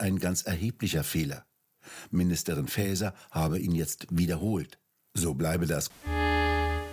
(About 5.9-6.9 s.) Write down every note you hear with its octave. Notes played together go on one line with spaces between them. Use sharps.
D#2 D4 G#4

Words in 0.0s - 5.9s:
ein ganz erheblicher Fehler. Ministerin Faeser habe ihn jetzt wiederholt. So bleibe das